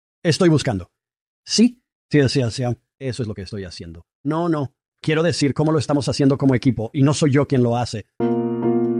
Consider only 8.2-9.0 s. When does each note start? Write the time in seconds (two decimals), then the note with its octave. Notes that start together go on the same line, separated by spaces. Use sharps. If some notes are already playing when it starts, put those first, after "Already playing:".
Already playing: B2 A#3 F4 A#4
8.62 B2 A#3 F4 A#4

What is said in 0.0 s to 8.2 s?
Estoy buscando. Sí, sí, sí, sí. Eso es lo que estoy haciendo. No, no. Quiero decir cómo lo estamos haciendo como equipo y no soy yo quien lo hace.